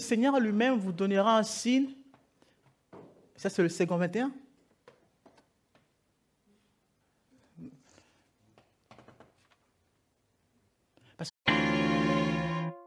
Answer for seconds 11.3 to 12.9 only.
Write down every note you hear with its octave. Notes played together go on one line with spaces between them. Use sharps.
D2 E3 C4 D4 F4 C#5